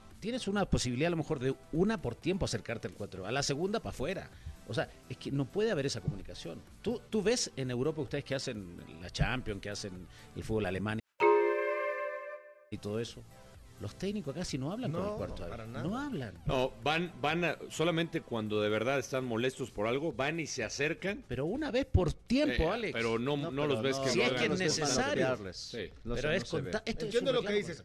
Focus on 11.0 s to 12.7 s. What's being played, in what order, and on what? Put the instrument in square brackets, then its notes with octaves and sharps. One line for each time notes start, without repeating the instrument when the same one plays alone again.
[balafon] F4 G#4 A#5 [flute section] C5 D5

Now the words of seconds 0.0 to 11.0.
tienes una posibilidad a lo mejor de una por tiempo acercarte al 4, a la segunda para afuera. O sea, es que no puede haber esa comunicación. Tú, tú ves en Europa ustedes que hacen la Champions, que hacen el fútbol alemán